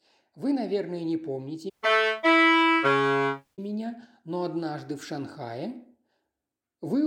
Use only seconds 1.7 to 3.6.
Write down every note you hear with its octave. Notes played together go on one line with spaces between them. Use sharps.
A3
E4
C#3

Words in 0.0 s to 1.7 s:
вы, наверное, не помните